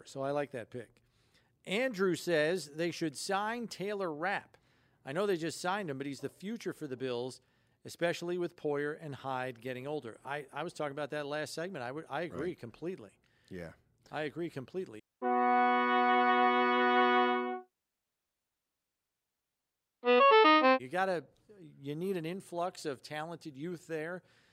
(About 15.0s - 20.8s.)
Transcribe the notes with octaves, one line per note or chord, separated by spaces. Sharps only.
B3 F#4
B3
C#5
A4
D#4
C4